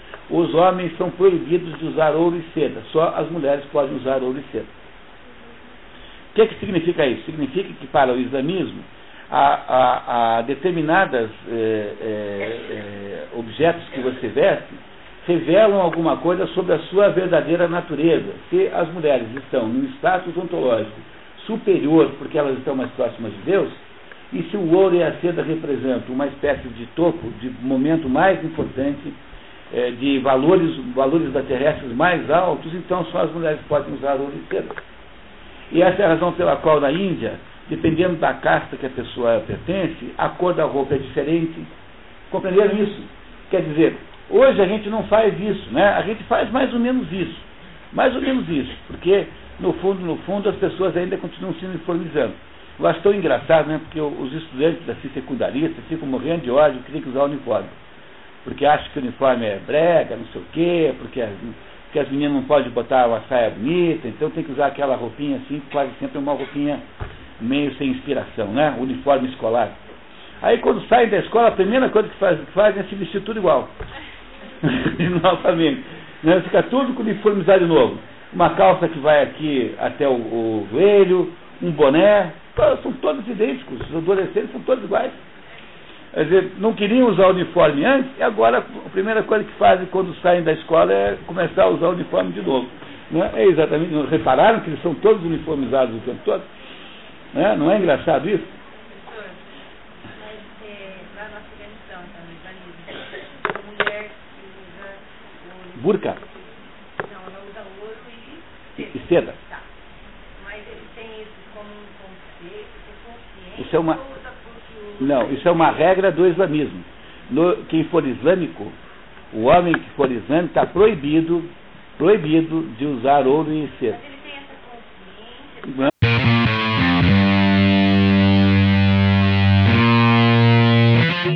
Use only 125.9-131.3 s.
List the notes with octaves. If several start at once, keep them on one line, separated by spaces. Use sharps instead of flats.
A#2
C3
A#2
A2
F2
F2
G2
A#2
E3
F3